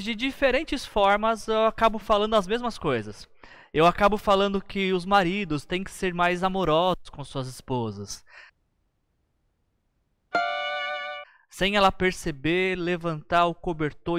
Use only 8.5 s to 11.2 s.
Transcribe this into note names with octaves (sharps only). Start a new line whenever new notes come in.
D5 F5 F#5